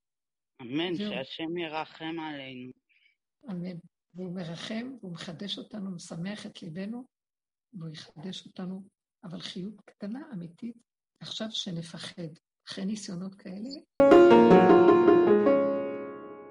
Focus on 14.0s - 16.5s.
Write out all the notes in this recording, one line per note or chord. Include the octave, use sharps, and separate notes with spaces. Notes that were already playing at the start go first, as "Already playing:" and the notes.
Already playing: C#4
F4
A#3
F#3
F4
F4
F4
G#3
C#4